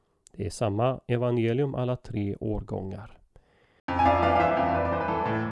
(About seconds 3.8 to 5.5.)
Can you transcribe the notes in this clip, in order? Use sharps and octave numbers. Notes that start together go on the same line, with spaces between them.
F2
G#5
F2 D5 F5
E3 D5 F5
F5
E3 C5 E5
F2
F2 B4 D5
D5
E3 C5
B4
E3 A4
A2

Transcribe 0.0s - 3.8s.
Det är samma evangelium alla tre årgångar.